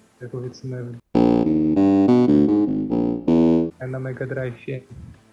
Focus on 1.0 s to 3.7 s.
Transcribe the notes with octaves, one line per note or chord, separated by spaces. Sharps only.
A#1
D#2
G2
B2
D2
G#2
G#1
A#1
E2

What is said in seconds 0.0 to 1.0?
powiedzmy